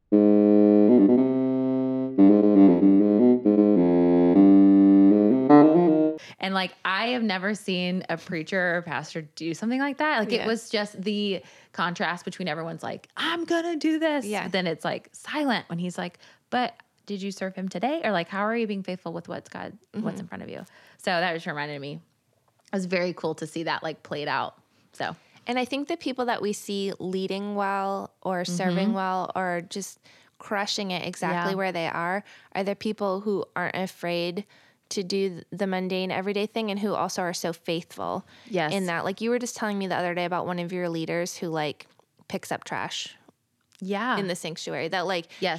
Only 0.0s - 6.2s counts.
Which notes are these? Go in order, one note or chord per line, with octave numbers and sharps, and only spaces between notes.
G#2
B2
G2
B2
C3
G2
G#2
G#2
G2
F2
G2
G#2
B2
G#2
G#2
F2
G2
G#2
C3
D3
D#3
F3
D#3